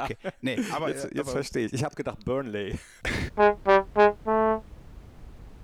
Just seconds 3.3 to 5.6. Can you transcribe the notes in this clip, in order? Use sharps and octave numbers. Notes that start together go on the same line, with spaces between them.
G#3
G3
G#3
A3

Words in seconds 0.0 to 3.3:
Okay. Nee, aber jetzt, jetzt verstehe ich. Ich habe gedacht Burnley.